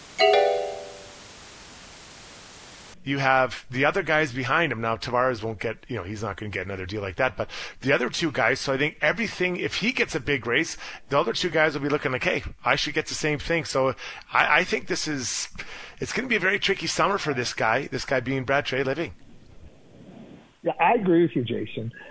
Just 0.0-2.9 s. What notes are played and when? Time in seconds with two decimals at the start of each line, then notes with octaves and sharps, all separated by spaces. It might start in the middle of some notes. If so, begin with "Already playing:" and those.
0.19 G4 G#4 E5 F#5 C#7
0.33 B4 D5 F5 G5